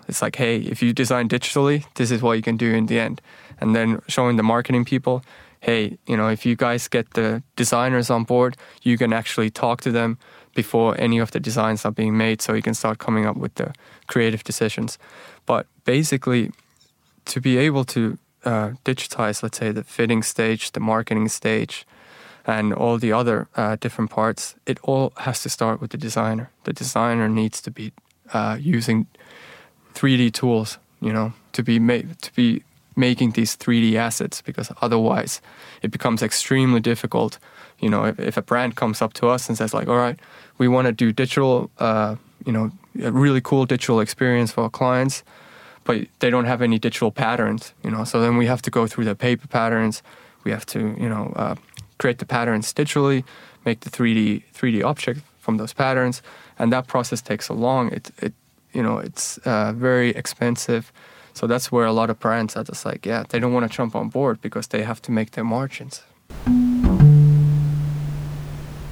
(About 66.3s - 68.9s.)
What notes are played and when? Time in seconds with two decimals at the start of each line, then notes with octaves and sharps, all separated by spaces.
66.46 B3
66.84 F#2 E4
67.00 D3